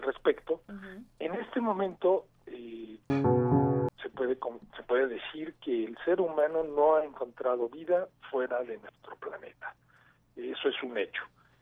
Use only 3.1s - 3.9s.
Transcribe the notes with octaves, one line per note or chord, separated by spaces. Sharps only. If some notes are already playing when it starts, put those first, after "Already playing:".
Already playing: C#3
B2
C#3